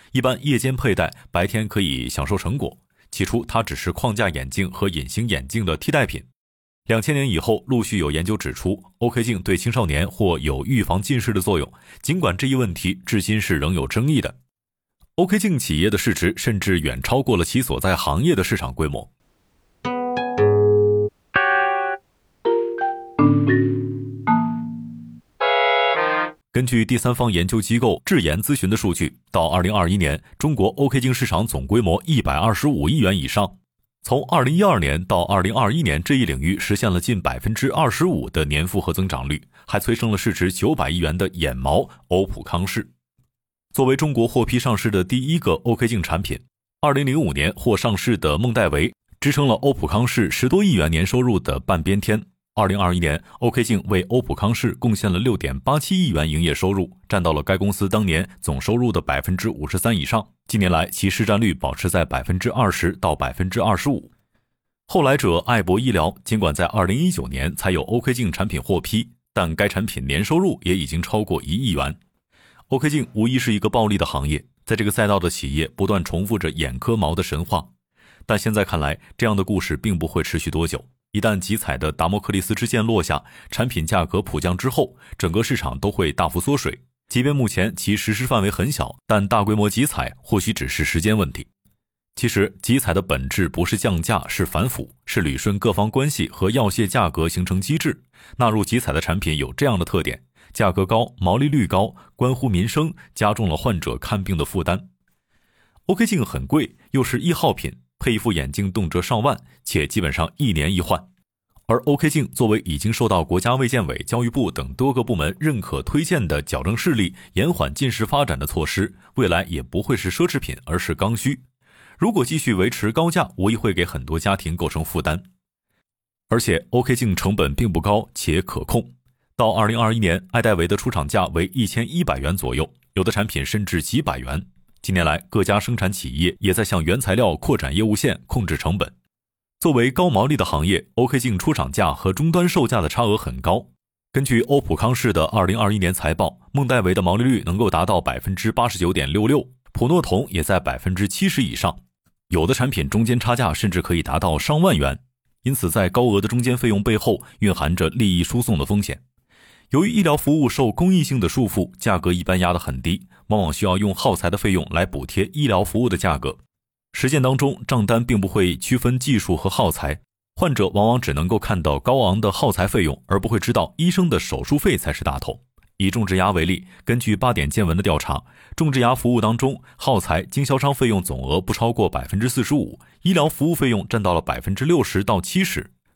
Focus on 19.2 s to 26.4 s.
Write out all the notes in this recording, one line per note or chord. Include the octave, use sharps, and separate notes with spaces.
B3
G#5
G#2
F#4 G4 C#5 G5
F4 G4 A#4 A#5
G5 G6
A2 D3 B3 C#4 D4
A2 C#4 F#4 A6 A#6
E3 A#3 A5 D#6 F#6
G#4 B4 C#5 E5 F5
D#3 F3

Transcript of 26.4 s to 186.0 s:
根据第三方研究机构智研咨询的数据，到二零二一年，中国 OK 镜市场总规模一百二十五亿元以上。从二零一二年到二零二一年，这一领域实现了近百分之二十五的年复合增长率，还催生了市值九百亿元的眼毛欧普康视。作为中国获批上市的第一个 OK 镜产品，二零零五年获上市的孟戴维支撑了欧普康视十多亿元年收入的半边天。二零二一年，OK 镜为欧普康视贡献了六点八七亿元营业收入，占到了该公司当年总收入的百分之五十三以上。近年来，其市占率保持在百分之二十到百分之二十五。后来者爱博医疗，尽管在二零一九年才有 OK 镜产品获批，但该产品年收入也已经超过一亿元。OK 镜无疑是一个暴利的行业，在这个赛道的企业不断重复着眼科毛的神话，但现在看来，这样的故事并不会持续多久。一旦集采的达摩克利斯之剑落下，产品价格普降之后，整个市场都会大幅缩水。即便目前其实施范围很小，但大规模集采或许只是时间问题。其实，集采的本质不是降价，是反腐，是捋顺各方关系和药械价格形成机制。纳入集采的产品有这样的特点：价格高、毛利率高，关乎民生，加重了患者看病的负担。OK 镜很贵，又是易耗品。配一副眼镜动辄上万，且基本上一年一换。而 OK 镜作为已经受到国家卫健委、教育部等多个部门认可推荐的矫正视力、延缓近视发展的措施，未来也不会是奢侈品，而是刚需。如果继续维持高价，无疑会给很多家庭构成负担。而且 OK 镜成本并不高，且可控。到二零二一年，爱戴维的出厂价为一千一百元左右，有的产品甚至几百元。近年来，各家生产企业也在向原材料扩展业务线，控制成本。作为高毛利的行业，OK 镜出厂价和终端售价的差额很高。根据欧普康视的二零二一年财报，孟戴维的毛利率能够达到百分之八十九点六六，普诺酮也在百分之七十以上。有的产品中间差价甚至可以达到上万元。因此，在高额的中间费用背后，蕴含着利益输送的风险。由于医疗服务受公益性的束缚，价格一般压得很低，往往需要用耗材的费用来补贴医疗服务的价格。实践当中，账单并不会区分技术和耗材，患者往往只能够看到高昂的耗材费用，而不会知道医生的手术费才是大头。以种植牙为例，根据八点见闻的调查，种植牙服务当中，耗材经销商费用总额不超过百分之四十五，医疗服务费用占到了百分之六十到七十。